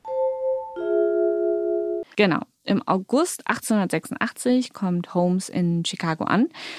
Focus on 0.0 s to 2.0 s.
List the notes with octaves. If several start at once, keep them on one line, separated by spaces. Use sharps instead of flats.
C5 A5
F4 G#4 E5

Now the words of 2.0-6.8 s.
Genau. Im August 1886 kommt Holmes in Chicago an